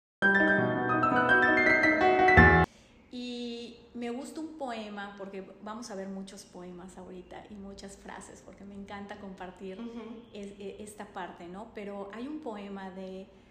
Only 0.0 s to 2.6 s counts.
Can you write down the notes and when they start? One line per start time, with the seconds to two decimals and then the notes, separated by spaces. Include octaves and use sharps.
0.22 G3 G6
0.35 A6
0.40 D#4
0.48 G6
0.58 B2
0.75 B3
0.89 D#4 D#6
1.03 E6
1.12 B3 F#6
1.29 F#4 G6
1.42 A6
1.48 D#4
1.57 C7
1.66 D#4 B6
1.70 C7
1.83 D#4 B6
2.01 F#4
2.19 F#4
2.28 B6
2.37 E2 A6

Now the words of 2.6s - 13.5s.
Y me gusta un poema, porque vamos a ver muchos poemas ahorita y muchas frases, porque me encanta compartir e, esta parte, ¿no? Pero hay un poema de